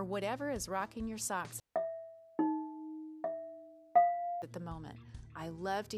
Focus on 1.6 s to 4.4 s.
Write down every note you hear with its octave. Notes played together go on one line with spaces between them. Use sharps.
E5
D#4
E5
F5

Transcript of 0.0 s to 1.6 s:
whatever is rocking your socks